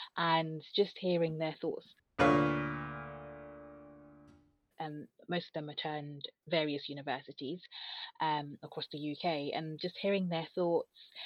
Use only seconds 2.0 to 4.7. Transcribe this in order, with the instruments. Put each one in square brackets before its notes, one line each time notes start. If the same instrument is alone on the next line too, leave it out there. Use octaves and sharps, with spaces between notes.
[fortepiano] D2 A#2 B4 C#5 F5